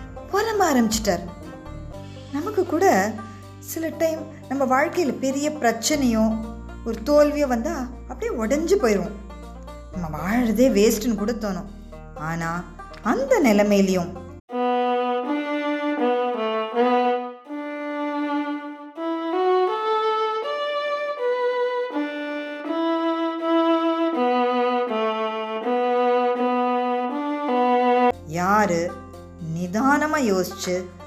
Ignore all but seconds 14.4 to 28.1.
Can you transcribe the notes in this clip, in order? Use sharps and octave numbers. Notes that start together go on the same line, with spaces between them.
B3
D4
B3
A3
B3
D4
E4
F#4
A4
D5
B4
D4
E4
E4
B3
A3
B3
B3
D4
B3